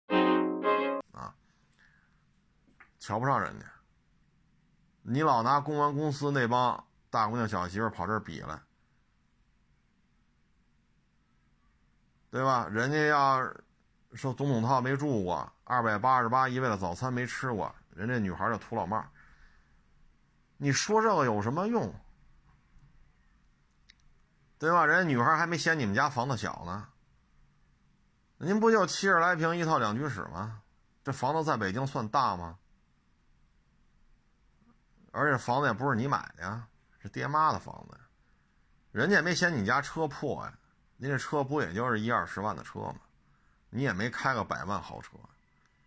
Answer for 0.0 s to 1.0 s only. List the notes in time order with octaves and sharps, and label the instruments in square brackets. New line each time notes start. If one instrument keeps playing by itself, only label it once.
[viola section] F#3 C4 D#4 G#4 C5
C#4 G#4 C5 D#5